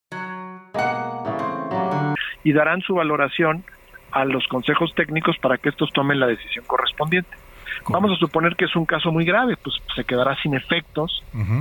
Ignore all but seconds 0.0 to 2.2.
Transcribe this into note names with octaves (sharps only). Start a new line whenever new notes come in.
F#3
B2 G#3 A#3 F#5
C#3 E3 A3
C4
F#3 G3 A#3
D3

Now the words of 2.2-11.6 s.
y darán su valoración a los consejos técnicos para que estos tomen la decisión correspondiente. Vamos a suponer que es un caso muy grave, pues se quedará sin efectos